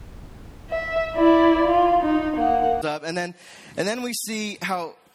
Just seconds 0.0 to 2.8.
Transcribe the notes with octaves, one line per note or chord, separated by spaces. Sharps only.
E5
E4 D5
F4
D#4
A#3 F#5